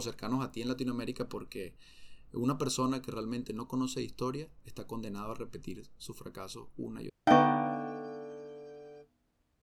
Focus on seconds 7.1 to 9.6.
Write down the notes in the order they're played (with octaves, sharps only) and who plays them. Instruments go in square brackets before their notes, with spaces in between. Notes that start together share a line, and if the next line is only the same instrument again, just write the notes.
[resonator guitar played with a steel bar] D3 G5 [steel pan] B3 D#4 [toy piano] F5 C#6